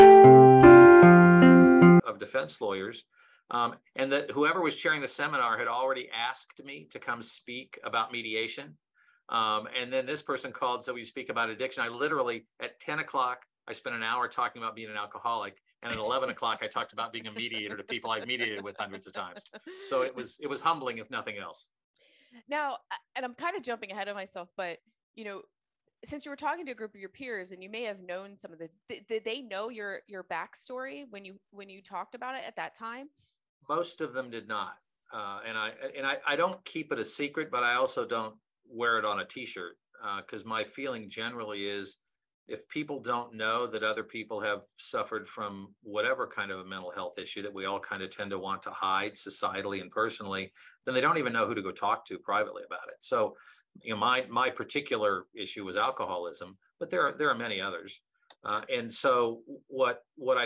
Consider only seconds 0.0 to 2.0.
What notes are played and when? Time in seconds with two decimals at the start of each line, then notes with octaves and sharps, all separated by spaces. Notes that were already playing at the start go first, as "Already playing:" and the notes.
Already playing: A3 G4
0.24 C3
0.63 D4 F4
1.03 F3
1.42 C4
1.82 F3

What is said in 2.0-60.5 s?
of defense lawyers, um, and that whoever was chairing the seminar had already asked me to come speak about mediation. Um, and then this person called, so we speak about addiction. I literally at 10 o'clock, I spent an hour talking about being an alcoholic. And at 11 o'clock, I talked about being a mediator to people I've mediated with hundreds of times. So it was, it was humbling, if nothing else. Now, and I'm kind of jumping ahead of myself, but you know, since you were talking to a group of your peers and you may have known some of the, did they know your, your backstory when you, when you talked about it at that time? Most of them did not. Uh, and I, and I, I don't keep it a secret, but I also don't wear it on a t-shirt because uh, my feeling generally is if people don't know that other people have suffered from whatever kind of a mental health issue that we all kind of tend to want to hide societally and personally, then they don't even know who to go talk to privately about it. So, you know, my my particular issue was alcoholism, but there are there are many others. Uh, and so, what what I